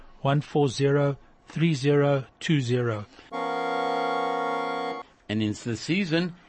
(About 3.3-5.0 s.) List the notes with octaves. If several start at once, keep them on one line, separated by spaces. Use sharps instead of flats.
F3 B3 C#4 A#4 F5 C#6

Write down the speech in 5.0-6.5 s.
And in the Season,